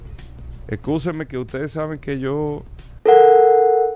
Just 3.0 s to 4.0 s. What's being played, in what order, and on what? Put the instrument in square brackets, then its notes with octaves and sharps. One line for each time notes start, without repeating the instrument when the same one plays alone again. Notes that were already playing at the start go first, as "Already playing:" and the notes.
[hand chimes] A4 A#4 F#5